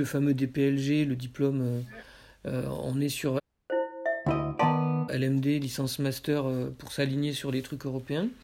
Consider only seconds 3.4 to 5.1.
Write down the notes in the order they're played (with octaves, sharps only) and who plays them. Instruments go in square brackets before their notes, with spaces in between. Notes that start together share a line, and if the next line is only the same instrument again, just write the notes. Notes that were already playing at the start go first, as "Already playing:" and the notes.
[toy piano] E4 C5
E5
[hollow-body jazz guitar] D2 E4 D#5
[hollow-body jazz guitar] D#3 B3 D5 [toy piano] F5 A5 C6